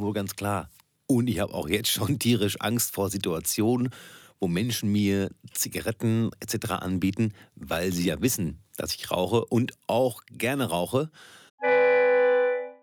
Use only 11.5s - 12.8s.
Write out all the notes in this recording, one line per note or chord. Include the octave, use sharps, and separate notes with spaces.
C4 B4 D5 G#5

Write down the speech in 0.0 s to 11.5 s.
wohl ganz klar. Und ich habe auch jetzt schon tierisch Angst vor Situationen, wo Menschen mir Zigaretten etc. anbieten, weil sie ja wissen, dass ich rauche und auch gerne rauche.